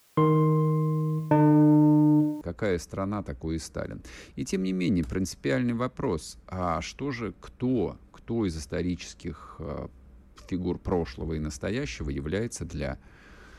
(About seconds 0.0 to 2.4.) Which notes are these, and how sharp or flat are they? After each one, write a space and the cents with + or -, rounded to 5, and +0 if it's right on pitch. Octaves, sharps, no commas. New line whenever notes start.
D#3 +0 C6 +10
D3 +35 D4 +45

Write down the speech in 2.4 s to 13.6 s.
Какая страна, такой и Сталин. И тем не менее, принципиальный вопрос, а что же, кто, кто из исторических э, фигур прошлого и настоящего является для